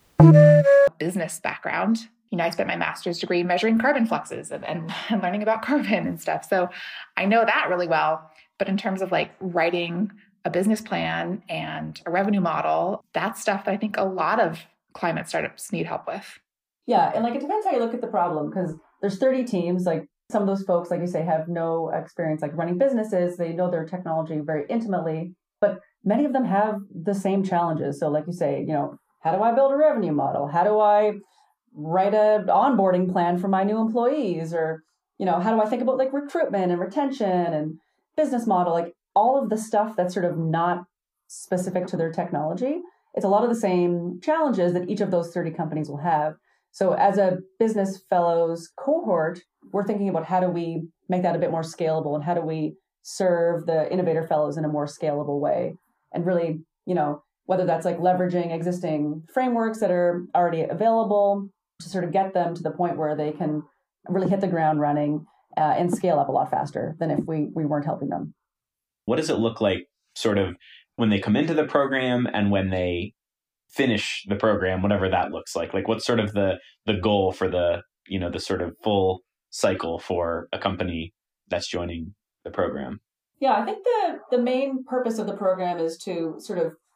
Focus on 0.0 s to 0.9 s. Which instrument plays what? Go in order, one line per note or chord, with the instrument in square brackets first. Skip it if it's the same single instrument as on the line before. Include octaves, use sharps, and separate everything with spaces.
[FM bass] D#3 [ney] E4
[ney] D5
C#5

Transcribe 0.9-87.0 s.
business background. You know, I spent my master's degree measuring carbon fluxes and, and, and learning about carbon and stuff. So I know that really well. But in terms of like writing a business plan and a revenue model, that's stuff that I think a lot of climate startups need help with. Yeah, and like it depends how you look at the problem because there's 30 teams. Like some of those folks, like you say, have no experience like running businesses. They know their technology very intimately, but many of them have the same challenges. So, like you say, you know, how do I build a revenue model? How do I write a onboarding plan for my new employees? Or, you know, how do I think about like recruitment and retention and business model? Like all of the stuff that's sort of not specific to their technology. It's a lot of the same challenges that each of those 30 companies will have. So as a business fellows cohort, we're thinking about how do we make that a bit more scalable and how do we serve the innovator fellows in a more scalable way and really, you know, whether that's like leveraging existing frameworks that are already available to sort of get them to the point where they can really hit the ground running uh, and scale up a lot faster than if we we weren't helping them. What does it look like sort of when they come into the program and when they finish the program, whatever that looks like? Like what's sort of the the goal for the, you know, the sort of full cycle for a company that's joining the program? Yeah, I think the the main purpose of the program is to sort of